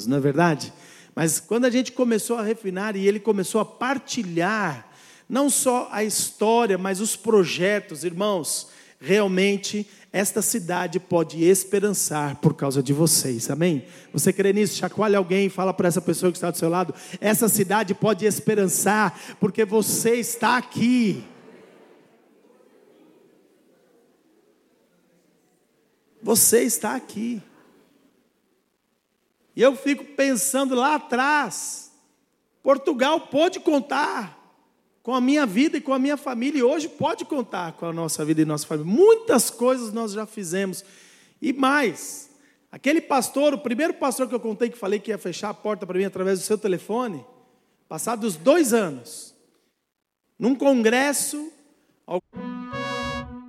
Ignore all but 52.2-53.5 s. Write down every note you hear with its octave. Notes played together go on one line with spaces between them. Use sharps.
F#3 G#3 B3
C3 A3 C4 C#5
D#1 C#2 D3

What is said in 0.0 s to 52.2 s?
não é verdade? Mas quando a gente começou a refinar e ele começou a partilhar, não só a história, mas os projetos, irmãos, realmente esta cidade pode esperançar por causa de vocês, amém? Você crê nisso? Chacoalha alguém fala para essa pessoa que está do seu lado: essa cidade pode esperançar porque você está aqui. Você está aqui. E eu fico pensando lá atrás, Portugal pode contar com a minha vida e com a minha família, e hoje pode contar com a nossa vida e nossa família. Muitas coisas nós já fizemos. E mais, aquele pastor, o primeiro pastor que eu contei que falei que ia fechar a porta para mim através do seu telefone, passados dois anos, num congresso ao